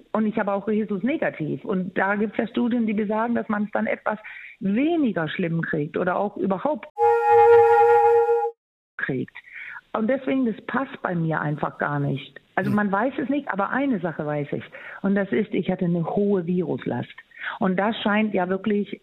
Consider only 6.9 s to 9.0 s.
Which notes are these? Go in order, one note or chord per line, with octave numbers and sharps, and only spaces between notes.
A#4 G#5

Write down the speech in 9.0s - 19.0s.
kriegt. Und deswegen, das passt bei mir einfach gar nicht. Also mhm. man weiß es nicht, aber eine Sache weiß ich. Und das ist, ich hatte eine hohe Viruslast. Und das scheint ja wirklich